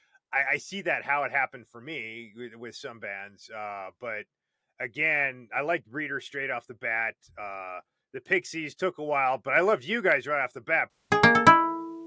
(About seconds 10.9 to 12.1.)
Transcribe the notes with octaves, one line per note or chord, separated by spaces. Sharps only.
G#4
A#3
A4
E4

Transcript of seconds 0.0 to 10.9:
I, I see that how it happened for me with, with some bands, uh, but again, I liked Breeders straight off the bat. Uh, the Pixies took a while, but I loved you guys right off the bat.